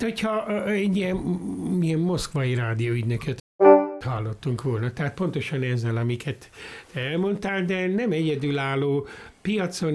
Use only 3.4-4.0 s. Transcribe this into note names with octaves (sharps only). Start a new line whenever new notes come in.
G3 D4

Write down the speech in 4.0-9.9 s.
hallottunk volna. Tehát pontosan ezzel, amiket elmondtál, de nem egyedülálló, piacon